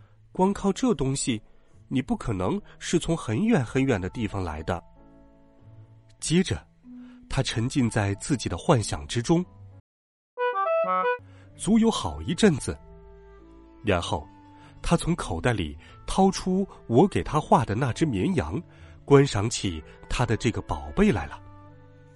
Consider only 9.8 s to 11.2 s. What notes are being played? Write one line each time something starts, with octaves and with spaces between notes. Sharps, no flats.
B4
G4
E5
F#3
B4